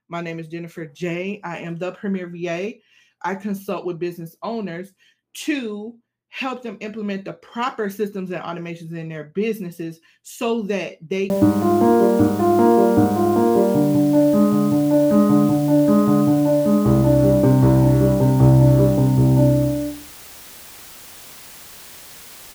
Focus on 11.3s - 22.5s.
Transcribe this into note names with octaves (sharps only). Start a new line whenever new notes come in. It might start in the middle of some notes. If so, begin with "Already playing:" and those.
Already playing: G3
G#2
F4
A#3
G3
G#2
F4
A#3
G3
G#2
F4
A#3
G3
D3
D3
D4
G#3
D3
D3
D4
G#3
D3
D3
D4
G#3
D3
D3
D4
G#3
C2
D4
G3
C3
C2
D4
G3
C3
C2
D4
G3
C3
C2
D4